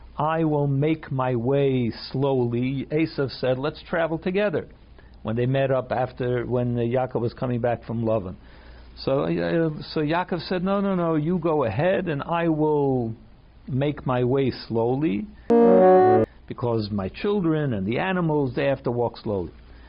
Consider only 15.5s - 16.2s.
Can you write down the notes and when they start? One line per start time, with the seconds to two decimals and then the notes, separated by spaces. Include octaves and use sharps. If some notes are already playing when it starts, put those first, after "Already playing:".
Already playing: A#3 D4
15.61 F#3
15.80 F#4
15.98 A2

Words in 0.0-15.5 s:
I will make my way slowly. Esav said, "Let's travel together." When they met up after when Yaakov was coming back from Lavan, so uh, so Yaakov said, "No, no, no. You go ahead, and I will make my way slowly."